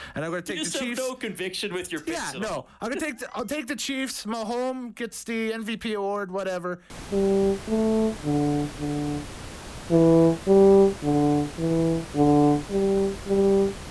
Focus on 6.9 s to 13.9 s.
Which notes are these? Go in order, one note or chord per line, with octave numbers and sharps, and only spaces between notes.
G3
A3
D3
D3
E3
G3
D3
E3
D3
G3
G3